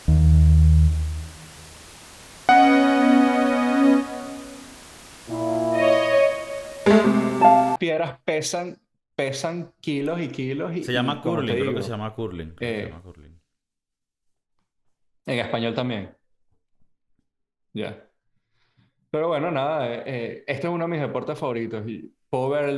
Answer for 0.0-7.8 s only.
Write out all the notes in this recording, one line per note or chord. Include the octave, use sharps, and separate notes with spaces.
D#2
B3 C#4 D#5 F#5
A#2 E4
C#5 D#5
G#3 A3
C3
F5 A5